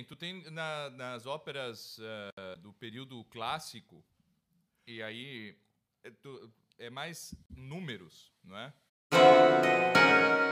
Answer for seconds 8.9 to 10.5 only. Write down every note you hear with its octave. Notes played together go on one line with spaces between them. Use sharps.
D3 F3 B3 C4 E4 F#4
B2 D#5
C#4 D#4 A#4 F#5 G#5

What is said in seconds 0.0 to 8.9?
Tu tem na- nas óperas ah, do período clássico, e aí é, tu- é mais números, não é?